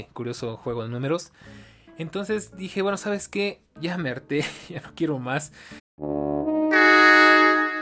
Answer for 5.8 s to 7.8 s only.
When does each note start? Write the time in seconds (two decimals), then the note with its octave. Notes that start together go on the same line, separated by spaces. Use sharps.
6.00 D2
6.43 D#4
6.73 F#4 G#4